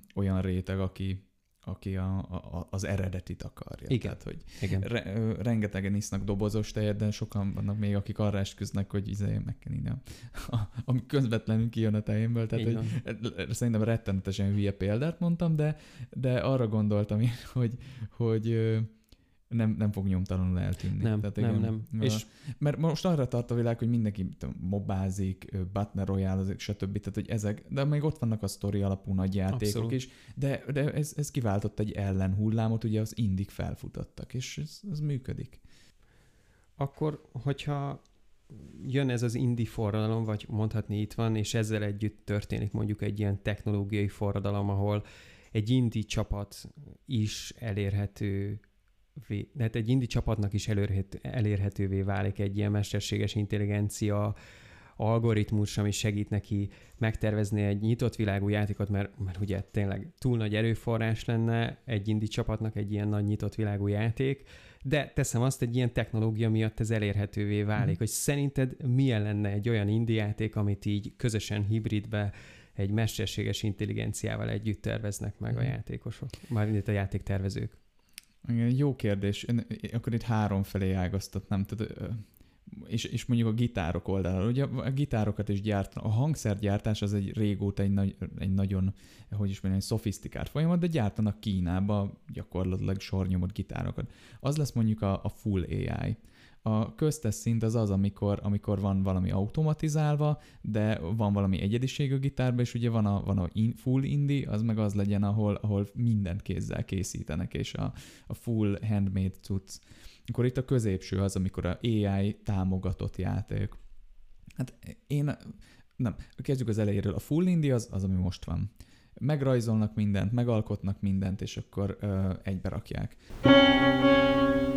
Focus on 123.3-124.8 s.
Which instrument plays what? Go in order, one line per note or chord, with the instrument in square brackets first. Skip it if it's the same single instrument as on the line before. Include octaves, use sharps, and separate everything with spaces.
[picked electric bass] C3 [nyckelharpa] C#4
[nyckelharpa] C#4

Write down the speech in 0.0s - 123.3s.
olyan réteg, aki aki a, a, az eredetit akarja. Igen. Tehát, hogy Igen. Re, rengetegen isznak dobozos tejet, de sokan vannak még, akik arra esküznek, hogy izé, meg kell inni, ami közvetlenül kijön a tejemből. Tehát, hogy, szerintem rettenetesen hülye példát mondtam, de, de arra gondoltam, hogy, hogy nem, nem fog nyomtalanul eltűnni. Nem, Tehát nem, igen, nem. A, és... Mert most arra tart a világ, hogy mindenki mobázik, Battle Royale, stb. Tehát, hogy ezek, de még ott vannak a sztori alapú nagy játékok Abszolút. is, de, de ez, ez kiváltott egy ellenhullámot, ugye az indik felfutottak, és ez, ez működik. Akkor, hogyha jön ez az indi forradalom, vagy mondhatni itt van, és ezzel együtt történik mondjuk egy ilyen technológiai forradalom, ahol egy indi csapat is elérhető hát egy indi csapatnak is elérhető, elérhetővé válik egy ilyen mesterséges intelligencia algoritmus, ami segít neki megtervezni egy nyitott világú játékot, mert, mert ugye tényleg túl nagy erőforrás lenne egy indi csapatnak egy ilyen nagy nyitott világú játék, de teszem azt, egy ilyen technológia miatt ez elérhetővé válik, mm. hogy szerinted milyen lenne egy olyan indi játék, amit így közösen hibridbe egy mesterséges intelligenciával együtt terveznek meg mm. a mhm. játékosok, már a játéktervezők? Igen, jó kérdés. Én, akkor itt három felé ágaztatnám. Tehát, és, és mondjuk a gitárok oldalára. Ugye a gitárokat is gyártanak. A hangszergyártás az egy régóta egy, nagy, egy nagyon, hogy is mondjam, egy szofisztikált folyamat, de gyártanak Kínába gyakorlatilag sornyomott gitárokat. Az lesz mondjuk a, a full AI. A köztes szint az az, amikor, amikor van valami automatizálva, de van valami egyediség a gitárban, és ugye van a, van a in, full indie, az meg az legyen, ahol, ahol mindent kézzel készítenek, és a, a full handmade cucc. Akkor itt a középső az, amikor a AI támogatott játék. Hát én, nem, kezdjük az elejéről. A full indie az, az ami most van megrajzolnak mindent, megalkotnak mindent, és akkor ö, egybe rakják.